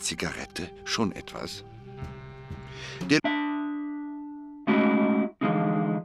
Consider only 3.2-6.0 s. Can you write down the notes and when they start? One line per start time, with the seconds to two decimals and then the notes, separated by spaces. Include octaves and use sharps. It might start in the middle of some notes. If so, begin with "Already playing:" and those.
3.24 D4 E5
4.67 G#3 A3 C#4 D#4 E4 F#4
5.41 D3 E3 F3 G#3 C#4 D#4